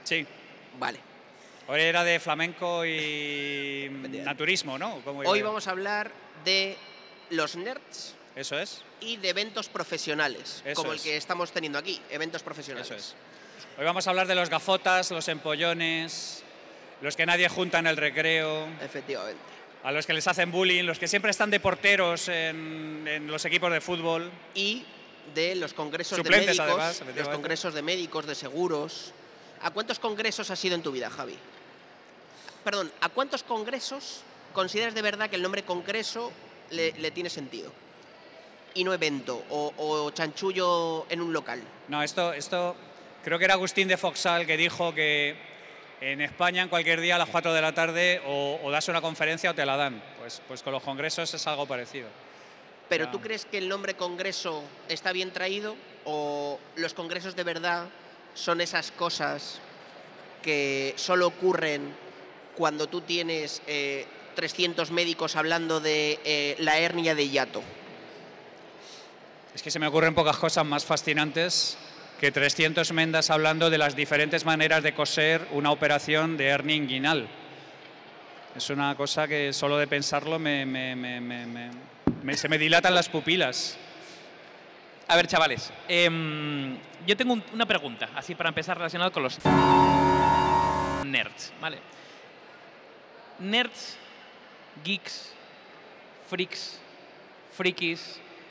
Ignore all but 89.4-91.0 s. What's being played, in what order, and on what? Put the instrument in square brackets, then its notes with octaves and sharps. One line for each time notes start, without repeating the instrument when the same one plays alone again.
[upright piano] D2 C#3 F#3 A5
A#5
A5
A#5
A5
A#5
A5
A#5
A5